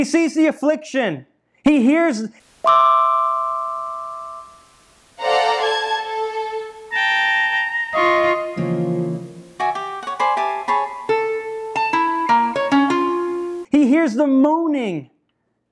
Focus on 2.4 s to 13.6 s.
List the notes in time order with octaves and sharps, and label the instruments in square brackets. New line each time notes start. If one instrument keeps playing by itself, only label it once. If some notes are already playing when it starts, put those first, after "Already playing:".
[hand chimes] E5 C6 D6 E6
[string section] A4 C5 D5 F5 F#5 A#5
A5 G#6
A4
[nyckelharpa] G5 A5 [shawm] A#5
[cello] F4 [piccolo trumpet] D#5 [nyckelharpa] C#6
[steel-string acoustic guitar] C#3 E3 A#3 [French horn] F3
[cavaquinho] F#4 D5 E5 G#5
G4
C#5 F#5
C5 D5 G#5 B5
G4 E5 G#5 A5
G#4 C#5 A5 B5
[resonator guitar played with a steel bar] A4
A5
E4
A#3
C#5
C#4
F4